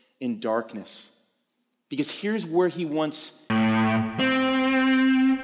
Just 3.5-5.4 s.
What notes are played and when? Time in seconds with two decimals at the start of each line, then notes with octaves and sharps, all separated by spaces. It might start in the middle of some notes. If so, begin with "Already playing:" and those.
Already playing: A2
4.19 C4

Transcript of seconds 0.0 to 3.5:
in darkness. Because here's where He wants